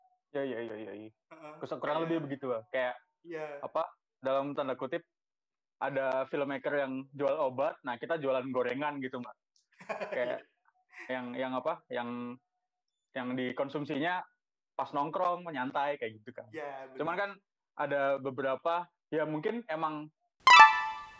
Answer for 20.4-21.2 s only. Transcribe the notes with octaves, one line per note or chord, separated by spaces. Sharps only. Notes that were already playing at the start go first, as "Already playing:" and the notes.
A5 B5 C6 D6 E6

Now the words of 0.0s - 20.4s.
Ya ya ya ya. ya. Heeh. Kurang, kurang Kayak- lebih begitu lah. Kayak Iya. apa dalam tanda kutip ada filmmaker yang jual obat, nah kita jualan gorengan gitu mbak. Kayak yang yang apa? Yang yang dikonsumsinya pas nongkrong, menyantai kayak gitu kan. Ya, bener. Cuman kan ada beberapa ya mungkin emang